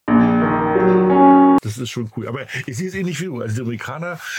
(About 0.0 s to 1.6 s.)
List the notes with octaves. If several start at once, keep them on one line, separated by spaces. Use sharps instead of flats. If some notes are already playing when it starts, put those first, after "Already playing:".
A#1
D#3
F#3
C#4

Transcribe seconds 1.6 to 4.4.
das ist schon cool. Aber ich sehe es ähnlich wie du. Also die Amerikaner